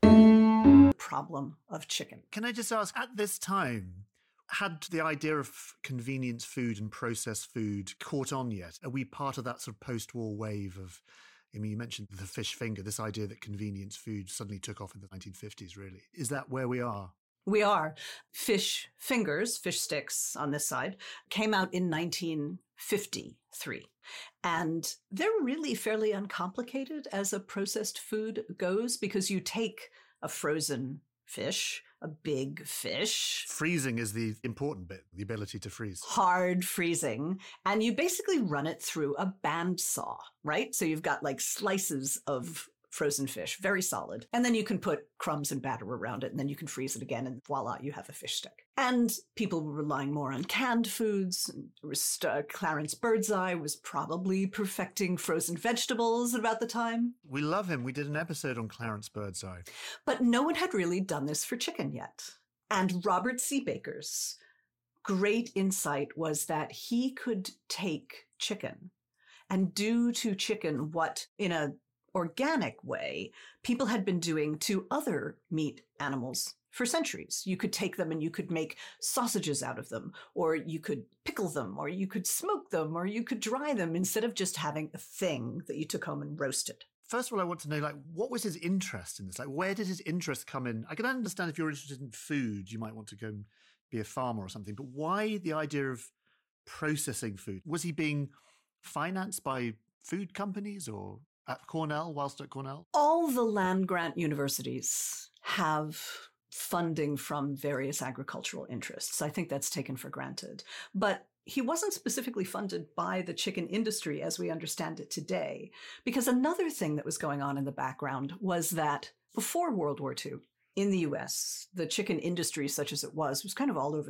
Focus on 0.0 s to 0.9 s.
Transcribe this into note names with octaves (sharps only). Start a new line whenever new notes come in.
A3
F#2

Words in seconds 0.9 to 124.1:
problem of chicken. Can I just ask, at this time, had the idea of convenience food and processed food caught on yet? Are we part of that sort of post war wave of? I mean, you mentioned the fish finger, this idea that convenience food suddenly took off in the 1950s, really. Is that where we are? We are. Fish fingers, fish sticks on this side, came out in 1953. And they're really fairly uncomplicated as a processed food goes because you take a frozen fish, a big fish. Freezing is the important bit, the ability to freeze. Hard freezing. And you basically run it through a band saw, right? So you've got like slices of frozen fish, very solid. And then you can put crumbs and batter around it, and then you can freeze it again, and voila, you have a fish stick. And people were relying more on canned foods. Uh, Clarence Birdseye was probably perfecting frozen vegetables at about the time. We love him. We did an episode on Clarence Birdseye. But no one had really done this for chicken yet. And Robert C. Baker's great insight was that he could take chicken and do to chicken what in a organic way people had been doing to other meat animals for centuries. You could take them and you could make sausages out of them, or you could pickle them, or you could smoke them, or you could dry them instead of just having a thing that you took home and roasted. First of all, I want to know, like, what was his interest in this? Like, where did his interest come in? I can understand if you're interested in food, you might want to go and be a farmer or something, but why the idea of processing food? Was he being financed by food companies or at Cornell, whilst at Cornell? All the land grant universities have funding from various agricultural interests. I think that's taken for granted. But he wasn't specifically funded by the chicken industry as we understand it today. Because another thing that was going on in the background was that before World War II, in the US, the chicken industry, such as it was, was kind of all over